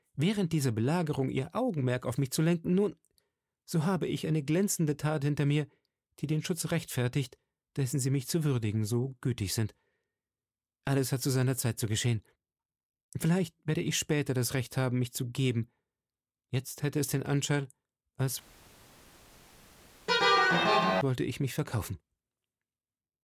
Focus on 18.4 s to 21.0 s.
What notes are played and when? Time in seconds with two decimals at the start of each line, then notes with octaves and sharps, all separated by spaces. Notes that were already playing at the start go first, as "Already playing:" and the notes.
20.08 A#4 B4
20.21 G4 A#4 B4
20.37 F#4
20.51 E2 A#2 C5
20.65 G#3 G4
20.82 F#2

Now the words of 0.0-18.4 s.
während dieser Belagerung ihr Augenmerk auf mich zu lenken, nun, so habe ich eine glänzende Tat hinter mir, die den Schutz rechtfertigt, dessen Sie mich zu würdigen so gütig sind. Alles hat zu seiner Zeit zu geschehen. Vielleicht werde ich später das Recht haben, mich zu geben. Jetzt hätte es den Anschein, als